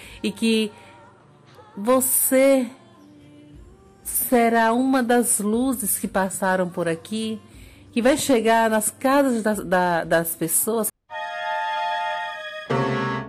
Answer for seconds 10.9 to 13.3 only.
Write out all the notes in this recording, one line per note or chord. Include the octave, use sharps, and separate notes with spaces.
D#5 F5 A5 G#6
C#2 C3 A3 A#3 F#4 C#5